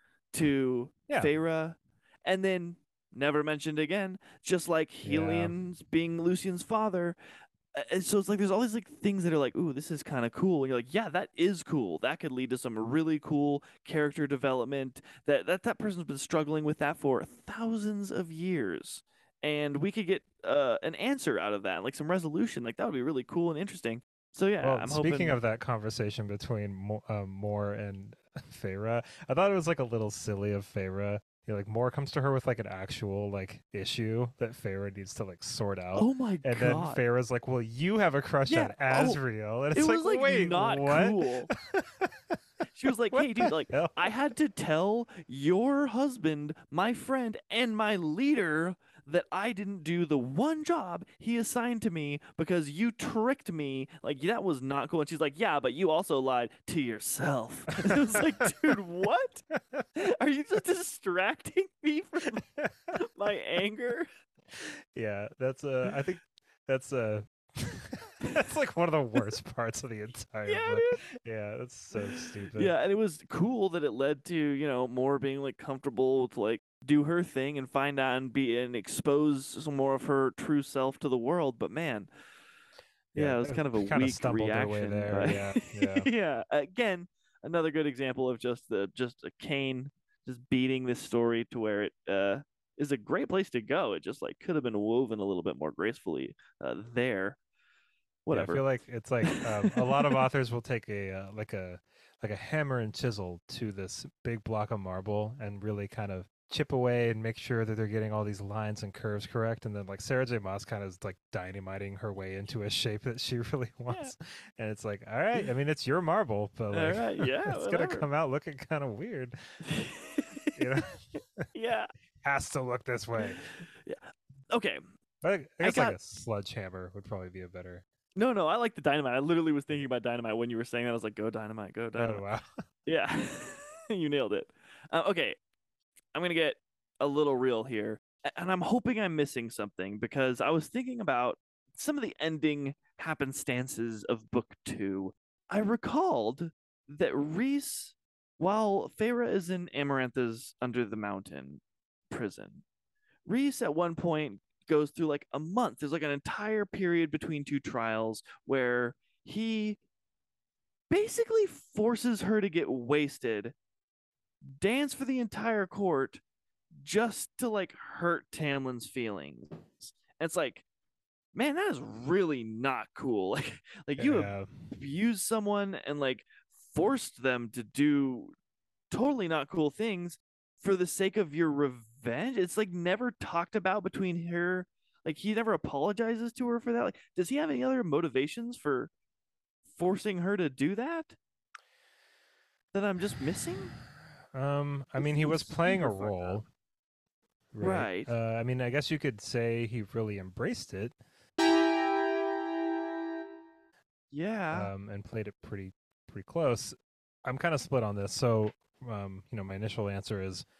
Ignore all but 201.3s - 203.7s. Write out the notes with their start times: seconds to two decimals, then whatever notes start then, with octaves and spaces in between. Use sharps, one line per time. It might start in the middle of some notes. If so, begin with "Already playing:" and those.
201.38 E4 G4 G5 G#5 A#5